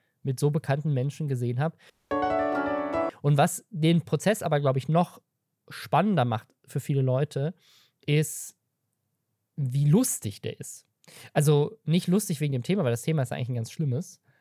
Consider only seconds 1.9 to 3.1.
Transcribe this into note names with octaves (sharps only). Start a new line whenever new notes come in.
D3 C#5
F#5
E5
D5
F#3 C#4 F#4
D5
E3 E5